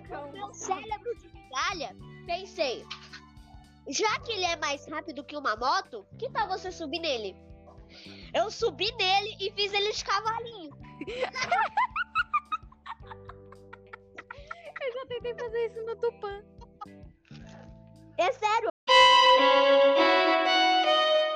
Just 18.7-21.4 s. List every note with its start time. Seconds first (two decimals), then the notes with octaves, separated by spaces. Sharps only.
18.88 C5 B5
19.37 C#4
19.96 E4 F#4
20.46 F#5
20.85 D#5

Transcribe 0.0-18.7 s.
cão. meu cérebro de migalha, pensei: já que ele é mais rápido que uma moto, que tal você subir nele? Eu subi nele e fiz ele de cavalinho. Eu já tentei fazer isso no Tupã. É sério,